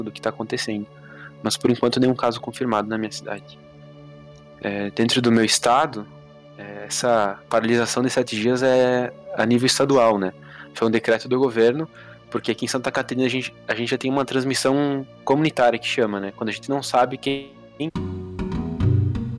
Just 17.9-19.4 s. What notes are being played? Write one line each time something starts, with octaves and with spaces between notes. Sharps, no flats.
F#2
F#3
E2 A#3
G2 B2
A#3